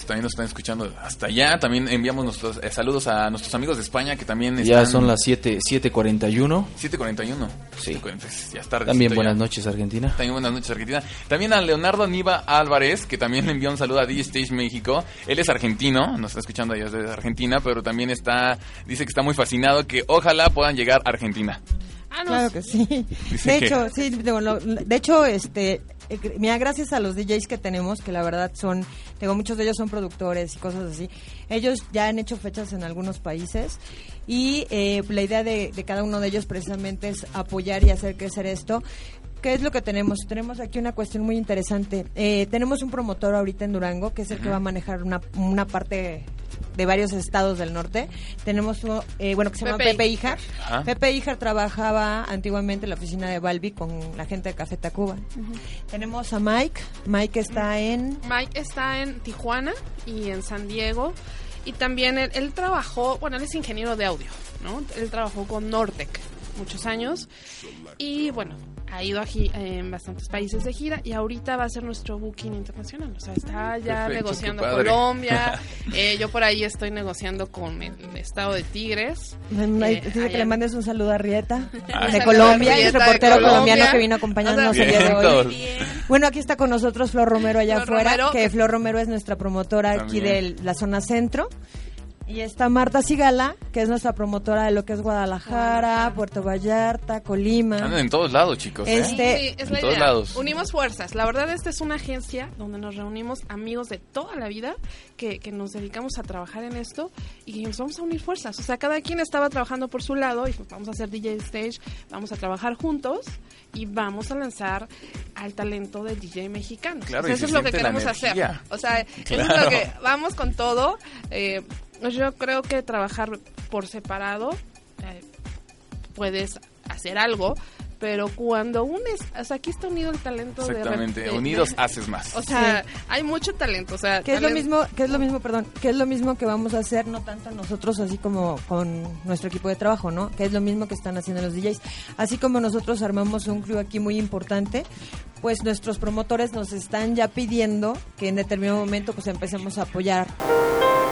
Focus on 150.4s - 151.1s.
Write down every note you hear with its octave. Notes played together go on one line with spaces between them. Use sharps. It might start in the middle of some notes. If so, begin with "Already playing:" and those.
Already playing: C#2 C3 D#3
A#4
C5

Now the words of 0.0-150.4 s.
También nos están escuchando hasta allá. También enviamos nuestros eh, saludos a nuestros amigos de España que también Ya están... son las 7, 7.41. 7.41. Sí. 7:40, Ya está También ya. buenas noches, Argentina. También buenas noches, Argentina. También a Leonardo Álvarez, que también le envió un saludo a DJ Stage México. Él es argentino, nos está escuchando allá desde Argentina, pero también está, dice que está muy fascinado, que ojalá puedan llegar a Argentina. Ah, no, Claro que sí. Dice De que- hecho, sí, digo, lo- de hecho, este, eh, mira, gracias a los DJs que tenemos, que la verdad son, digo, muchos de ellos son productores y cosas así, ellos ya han hecho fechas en algunos países y eh, la idea de, de cada uno de ellos precisamente es apoyar y hacer crecer esto. ¿Qué es lo que tenemos? Tenemos aquí una cuestión muy interesante. Eh, tenemos un promotor ahorita en Durango, que es el que va a manejar una, una parte de varios estados del norte. Tenemos, uno, eh, bueno, que se llama Pepe Pepe Ijar. Ajá. Pepe Ijar trabajaba antiguamente en la oficina de Balbi con la gente de Café Tacuba. Tenemos a Mike. Mike está en... Mike está en Tijuana y en San Diego. Y también él, él trabajó, bueno, él es ingeniero de audio, ¿no? Él trabajó con Nortec muchos años. Y bueno, ha ido a gi- en bastantes países de gira y ahorita va a ser nuestro booking internacional. O sea, está ya Perfecto, negociando. Colombia. Eh, yo por ahí estoy negociando con el estado de Tigres. Ahí Eh, dice que le mandes un saludo a Rieta Ah, de saludo a Colombia, Rieta el reportero Colombia. colombiano que vino a acompañarnos el día de hoy. Bueno, aquí está con nosotros Flor Romero allá Flor afuera, Romero. que Flor Romero es nuestra promotora aquí de la zona centro. Y está Marta Sigala, que es nuestra promotora de lo que es Guadalajara, Puerto Vallarta, Colima. Andan en todos lados, chicos. ¿eh? Este- Sí, es En la todos idea. lados. Unimos fuerzas. La verdad, esta es una agencia donde nos reunimos amigos de toda la vida que, que nos dedicamos a trabajar en esto y que nos vamos a unir fuerzas. O sea, cada quien estaba trabajando por su lado y pues vamos a hacer DJ Stage, vamos a trabajar juntos y vamos a lanzar al talento del DJ mexicano. Claro, O sea, y se eso es lo que queremos hacer. O sea, eso es Claro. lo que vamos con todo. Eh, yo creo que trabajar por separado eh, puedes hacer algo, pero cuando unes, o sea, aquí está unido el talento de rep- Exactamente. de- Unidos de- haces más. O sea, hay mucho talento, o sea, Que es lo mismo, que es lo mismo, perdón, que es lo mismo que vamos a hacer, no tanto nosotros así como con nuestro equipo de trabajo, ¿no? Que es lo mismo que están haciendo los DJs. Así como nosotros armamos un crew aquí muy importante, pues nuestros promotores nos están ya pidiendo que en determinado momento pues empecemos a apoyar